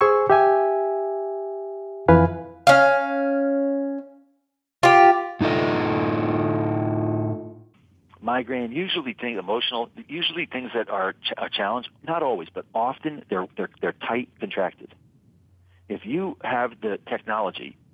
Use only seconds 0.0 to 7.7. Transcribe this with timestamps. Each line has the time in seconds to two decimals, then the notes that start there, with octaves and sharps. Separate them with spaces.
0.01 G#4 C5 G#5 C#6 E6
0.30 G4 E5 G#5
2.08 F2 E3 B4 F5 G#5
2.67 C#4 F5
4.83 F4 G4
5.41 A2 D#4 F4 A4 D#5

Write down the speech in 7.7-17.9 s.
migraine, usually things emotional, usually things that are ch- a challenge. Not always, but often they're they're they're tight, contracted. If you have the technology